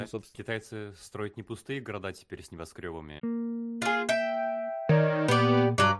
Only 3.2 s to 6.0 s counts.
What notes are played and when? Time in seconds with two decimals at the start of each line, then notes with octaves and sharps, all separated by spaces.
3.23 A#3
3.82 F4 G#4
4.09 E5 G5
4.89 D#3 A#4 C#5 D5
5.28 A#2 B3 G4 D5
5.78 G2 F#3 D5